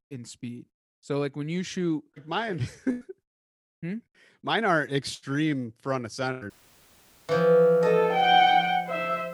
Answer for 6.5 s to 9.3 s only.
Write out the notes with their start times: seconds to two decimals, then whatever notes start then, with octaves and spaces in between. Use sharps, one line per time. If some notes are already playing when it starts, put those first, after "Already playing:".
7.29 E3 F3
7.83 A4 D#5
8.13 F#5 G5
8.86 C5 E5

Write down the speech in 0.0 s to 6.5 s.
in speed. So like when you shoot, Mine, Hmm? mine aren't extreme front of center.